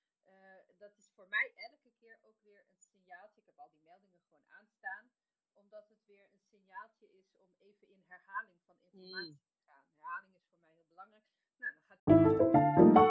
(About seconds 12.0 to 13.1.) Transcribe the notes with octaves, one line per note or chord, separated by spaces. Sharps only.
G#1 E4
A4
E4 C5
D3 F5 A5
F3 G3 A3 A#3 D#4
A4 F#5 C#6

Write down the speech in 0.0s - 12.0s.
Uh, dat is voor mij elke keer ook weer een signaaltje. Ik heb al die meldingen gewoon aanstaan. Omdat het weer een signaaltje is om even in herhaling van informatie mm. te gaan. Herhaling is voor mij heel belangrijk. Nou, dan gaat